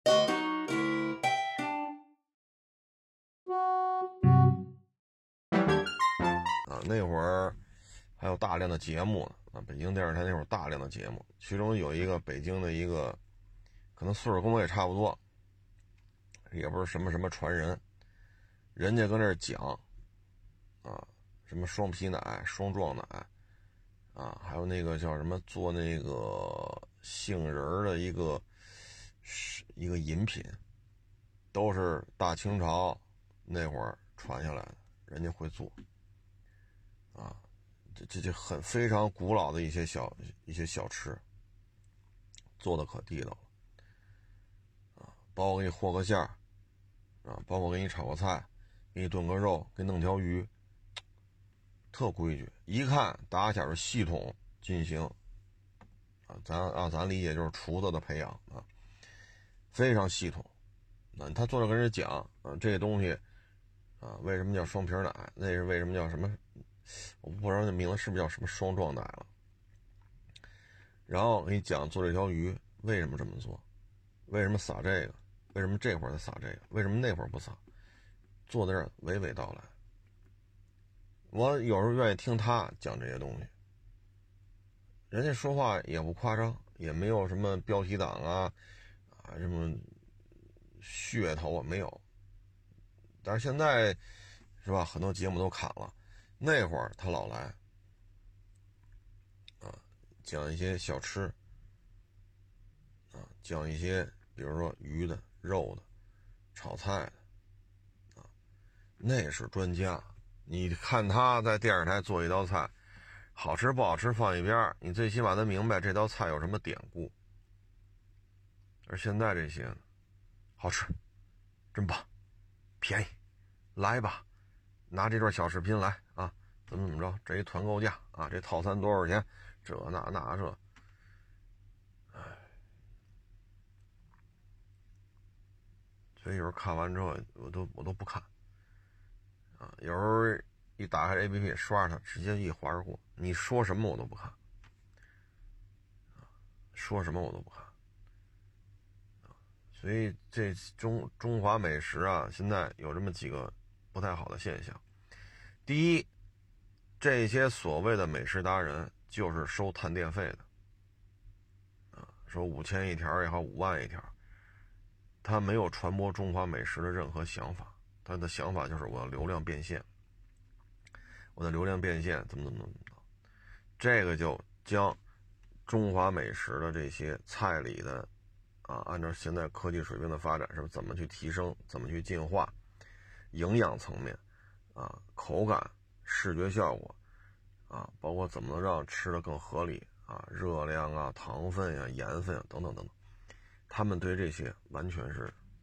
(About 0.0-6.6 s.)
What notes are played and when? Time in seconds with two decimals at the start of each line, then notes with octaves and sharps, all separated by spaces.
0.06 D2 F#4 D#5
0.28 F#3 D#4 F#4
0.68 D2 E4 A#4
1.23 E5 G5
1.59 D4
3.49 F#4
4.23 G2 C3 F#3 F#4
5.52 E3 F#3 G3
5.67 D#2 D3 G4 G#6
5.86 F6
5.99 C6 A#6
6.19 F2 F3 A5
6.45 A#5 B5